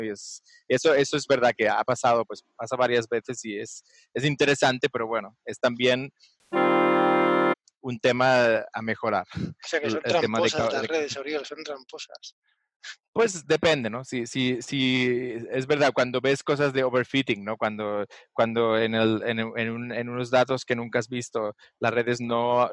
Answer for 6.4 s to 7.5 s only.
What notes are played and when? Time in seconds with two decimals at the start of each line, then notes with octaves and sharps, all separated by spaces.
6.53 D#3 G3 C4 F4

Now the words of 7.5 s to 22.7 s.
un tema a mejorar. O sea que son tramposas las redes, son tramposas. Pues depende, ¿no? Si, si, si es verdad, cuando ves cosas de overfitting, ¿no? Cuando, cuando en, el, en, en, unos datos que nunca has visto, las redes no,